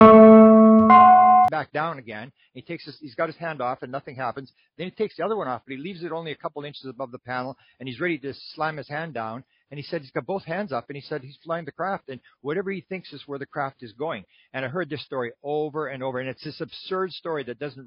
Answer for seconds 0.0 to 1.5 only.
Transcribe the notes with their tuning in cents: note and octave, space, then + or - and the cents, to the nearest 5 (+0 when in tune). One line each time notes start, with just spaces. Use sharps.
A3 +0 E5 +0 C#6 +0
F#5 -10 C6 +0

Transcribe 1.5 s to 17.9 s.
back down again. He takes his, he's got his hand off and nothing happens. Then he takes the other one off, but he leaves it only a couple inches above the panel and he's ready to slam his hand down. And he said he's got both hands up and he said he's flying the craft and whatever he thinks is where the craft is going. And I heard this story over and over and it's this absurd story that doesn't